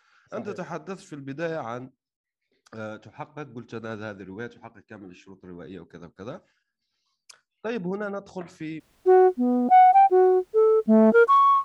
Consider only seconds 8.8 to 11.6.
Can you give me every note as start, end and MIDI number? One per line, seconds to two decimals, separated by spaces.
9.06 9.27 66
9.38 9.68 59
9.70 9.91 78
9.94 10.06 79
10.11 10.39 66
10.54 10.79 69
10.87 11.12 57
11.13 11.23 70
11.28 11.58 85